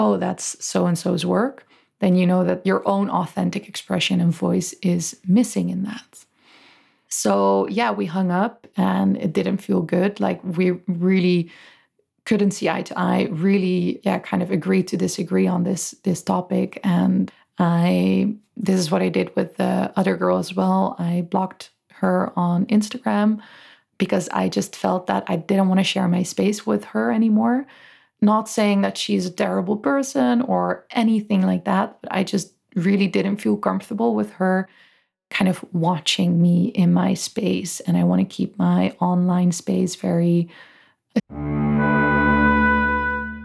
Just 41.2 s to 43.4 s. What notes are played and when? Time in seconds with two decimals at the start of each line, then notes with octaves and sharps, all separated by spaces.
41.34 D2
41.77 B4